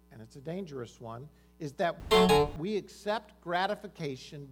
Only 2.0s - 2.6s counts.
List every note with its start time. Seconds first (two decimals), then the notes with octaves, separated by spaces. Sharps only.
2.11 F#3 A3 A#5 C6
2.29 D3 G#5 A#5